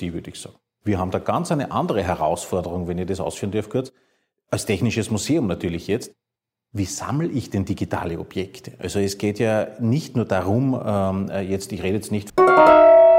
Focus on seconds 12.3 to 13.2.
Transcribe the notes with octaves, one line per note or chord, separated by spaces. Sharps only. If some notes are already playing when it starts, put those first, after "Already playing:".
F#4
F5
D#4
E5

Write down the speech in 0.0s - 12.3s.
die, würde ich sagen. Wir haben da ganz eine andere Herausforderung, wenn ich das ausführen darf kurz, als technisches Museum natürlich jetzt. Wie sammle ich denn digitale Objekte? Also es geht ja nicht nur darum, ähm, äh, jetzt, ich rede jetzt nicht